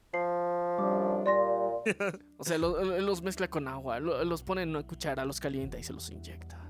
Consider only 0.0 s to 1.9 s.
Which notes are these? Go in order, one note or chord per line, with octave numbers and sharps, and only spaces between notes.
F3 C7
C2 F#2 G3 D4 D6
A#2 D5 C6 A#6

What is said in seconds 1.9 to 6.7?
O sea, lo- los mezcla con agua, lo- los pone en una cuchara, los calienta y se los inyecta.